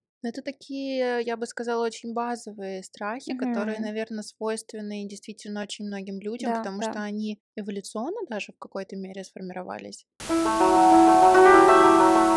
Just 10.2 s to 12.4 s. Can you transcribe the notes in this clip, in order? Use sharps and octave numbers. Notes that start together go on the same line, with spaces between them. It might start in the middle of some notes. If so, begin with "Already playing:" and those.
E4
A3
F#3
F#3
E4
A3
F#3
F#3 F#4
G4
E4
A3 E5
F#3
F#3
A3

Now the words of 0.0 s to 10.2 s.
Ну, это такие, я бы сказала, очень базовые страхи, угу. которые, наверное, свойственны действительно очень многим людям, да, потому да. что они эволюционно даже в какой-то мере сформировались.